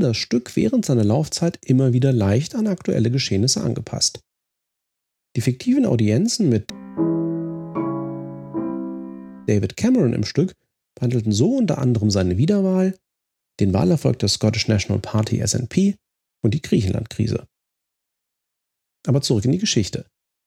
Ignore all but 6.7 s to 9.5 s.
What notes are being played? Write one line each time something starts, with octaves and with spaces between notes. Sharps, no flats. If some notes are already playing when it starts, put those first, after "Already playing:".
Already playing: G3 C4
E3 G#3 C#4 E4
C#3 G3 C#4 E4 C#6
G3 C4 E4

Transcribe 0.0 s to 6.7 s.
das Stück während seiner Laufzeit immer wieder leicht an aktuelle Geschehnisse angepasst. Die fiktiven Audienzen mit